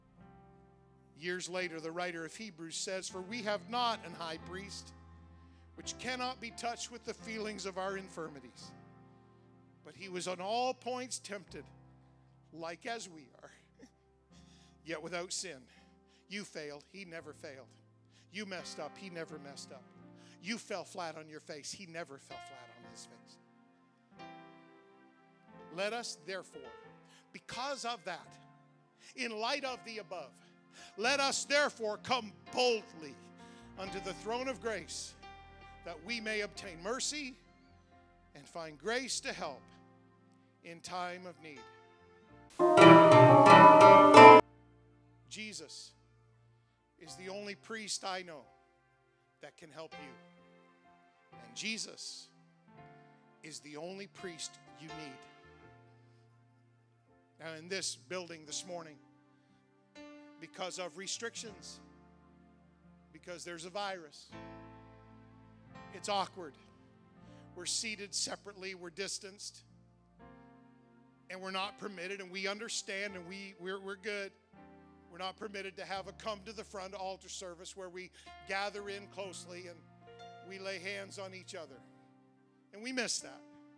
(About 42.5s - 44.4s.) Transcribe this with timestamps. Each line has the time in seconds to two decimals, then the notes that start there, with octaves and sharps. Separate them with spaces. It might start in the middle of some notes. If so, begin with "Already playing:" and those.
42.59 D#4 F4
42.77 E3 G3 E4
42.95 D#4
43.11 C3 D4
43.29 C#4
43.46 E3 G3 D4
43.63 D#4
43.80 G3 D4
43.98 D4
44.14 C4 D#4 E4 A4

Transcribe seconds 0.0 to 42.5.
Years later, the writer of Hebrews says, For we have not an high priest which cannot be touched with the feelings of our infirmities, but he was on all points tempted, like as we are, yet without sin. You failed, he never failed. You messed up, he never messed up. You fell flat on your face. He never fell flat on his face. Let us, therefore, because of that, in light of the above, let us therefore come boldly unto the throne of grace that we may obtain mercy and find grace to help in time of need.